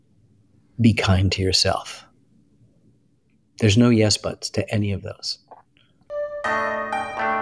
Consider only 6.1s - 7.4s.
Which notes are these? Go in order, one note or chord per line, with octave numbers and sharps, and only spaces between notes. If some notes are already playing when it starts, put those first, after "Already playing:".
Already playing: D5
A2 A3 D4 D#5
G5
A2 A3 D4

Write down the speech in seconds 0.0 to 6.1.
be kind to yourself. There's no yes buts to any of those.